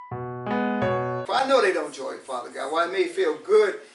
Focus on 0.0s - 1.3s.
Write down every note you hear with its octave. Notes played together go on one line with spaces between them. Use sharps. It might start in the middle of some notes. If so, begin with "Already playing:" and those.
Already playing: B5
B2
G#3 B3
B2 C#5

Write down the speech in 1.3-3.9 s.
For I know they don't enjoy it, Father God. While it may feel good